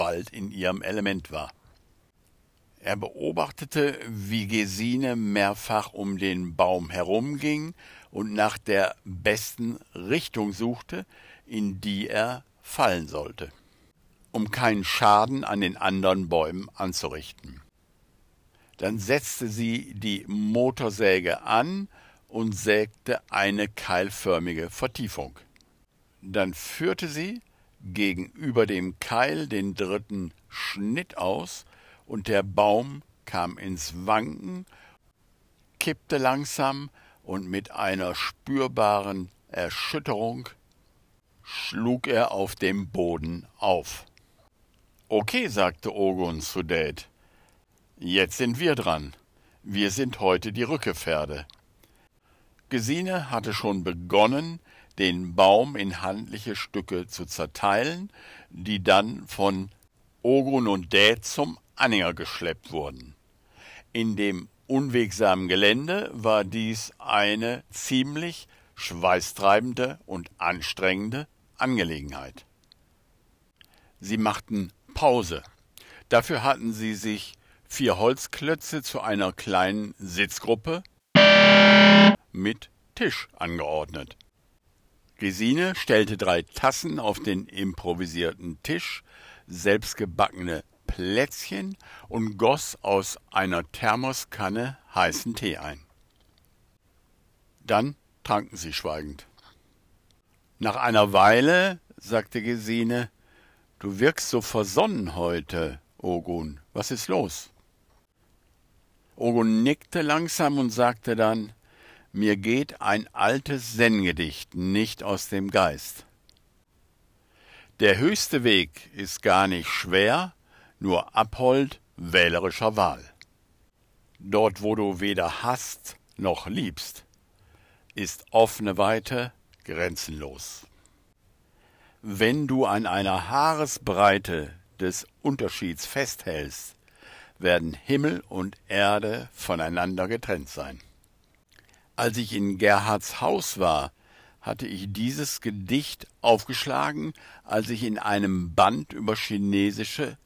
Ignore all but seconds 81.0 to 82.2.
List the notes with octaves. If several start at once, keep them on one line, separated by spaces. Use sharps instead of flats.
G#3 D5